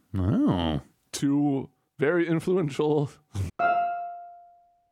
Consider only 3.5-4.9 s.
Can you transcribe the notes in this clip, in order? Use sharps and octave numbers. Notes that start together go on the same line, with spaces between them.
F5 E6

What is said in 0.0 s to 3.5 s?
Oh. Two very influential